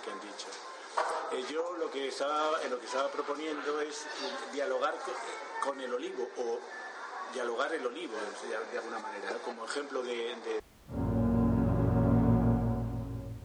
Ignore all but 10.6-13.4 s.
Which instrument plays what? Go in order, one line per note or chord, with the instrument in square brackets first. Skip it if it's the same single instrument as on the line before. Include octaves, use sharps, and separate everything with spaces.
[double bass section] A1 F#2 A#2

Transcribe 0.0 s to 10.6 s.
lo que han dicho. Eh, yo lo que estaba, lo que estaba proponiendo es dialogar con, el olivo o dialogar el olivo de, alguna manera, como ejemplo de,